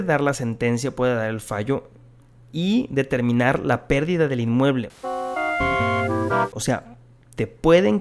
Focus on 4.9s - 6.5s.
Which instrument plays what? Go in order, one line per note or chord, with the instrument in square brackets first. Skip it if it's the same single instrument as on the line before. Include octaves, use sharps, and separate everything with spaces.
[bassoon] C4 [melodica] F#4
[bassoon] D#4 [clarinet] F5
[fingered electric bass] F1 E2 C#4 [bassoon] C3 [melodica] C6 C#6
[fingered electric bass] G2 A#2 A#3
[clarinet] E4 [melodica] G4
[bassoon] G2 [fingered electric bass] B2 G3 [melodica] A#3 E4 A#4 [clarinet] G4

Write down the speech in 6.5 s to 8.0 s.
O sea, te pueden